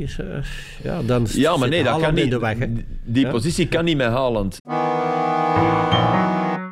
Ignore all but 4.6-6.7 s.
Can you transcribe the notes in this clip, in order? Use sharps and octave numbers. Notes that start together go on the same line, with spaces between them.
D#3 E3 B3
A1
A#1 G7
F#3